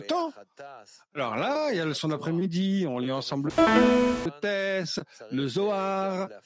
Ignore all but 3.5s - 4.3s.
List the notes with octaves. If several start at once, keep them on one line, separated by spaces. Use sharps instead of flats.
E4
A3
B3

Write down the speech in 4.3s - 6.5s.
le Tess, le Zohar,